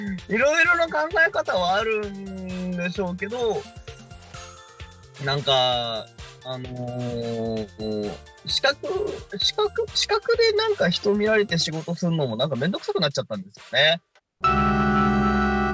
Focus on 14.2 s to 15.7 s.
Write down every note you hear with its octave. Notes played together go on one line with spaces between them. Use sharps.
C2 D3 G#3 F#4 G4 E5 E6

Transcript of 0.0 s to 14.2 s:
いろいろな考え方はあるんでしょうけど、なんか、あのー、資格、資格、資格でなんか人見られて仕事するのもなんかめんどくさくなっちゃったんですよね。